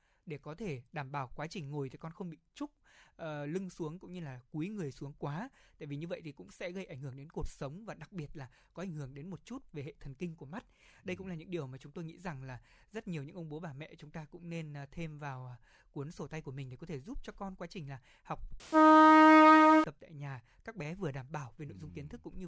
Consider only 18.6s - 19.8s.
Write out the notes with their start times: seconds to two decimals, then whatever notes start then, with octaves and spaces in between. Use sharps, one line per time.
18.75 D#4